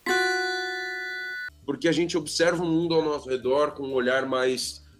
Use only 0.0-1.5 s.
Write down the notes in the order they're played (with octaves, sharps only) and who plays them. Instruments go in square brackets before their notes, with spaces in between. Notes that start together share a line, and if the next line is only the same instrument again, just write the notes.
[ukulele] F4 F#4 [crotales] F#6 A6 B6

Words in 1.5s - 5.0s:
porque a gente observa o mundo ao nosso redor com um olhar mais,